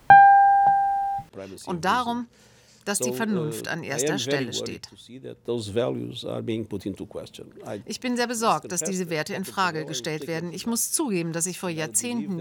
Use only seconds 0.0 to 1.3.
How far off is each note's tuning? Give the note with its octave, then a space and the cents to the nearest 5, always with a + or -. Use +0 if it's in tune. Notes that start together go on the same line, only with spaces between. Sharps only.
G5 +25
G5 +20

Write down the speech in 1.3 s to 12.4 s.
Und darum dass die Vernunft uh, an erster Stelle steht. Ich bin sehr besorgt, dass diese Werte in Frage gestellt werden. Ich muss zugeben, dass ich vor Jahrzehnten